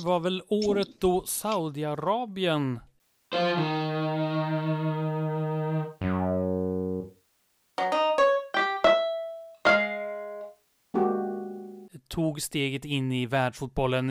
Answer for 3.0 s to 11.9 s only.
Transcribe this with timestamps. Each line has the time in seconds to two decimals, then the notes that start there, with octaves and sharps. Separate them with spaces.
3.33 F4 C5
3.57 D#3
6.01 F#2
7.78 F#3
7.92 D#4
8.18 C#5
8.54 G4 G5
8.84 E5
9.65 G#3 F5
10.94 G#3 A#3 D4 F#4 G4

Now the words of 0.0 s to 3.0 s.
var väl året då Saudiarabien